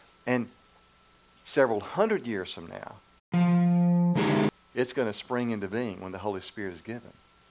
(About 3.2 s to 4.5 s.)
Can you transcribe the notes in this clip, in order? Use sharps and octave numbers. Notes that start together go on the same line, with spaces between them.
F3
D3 G#3 D#4 G4 G#4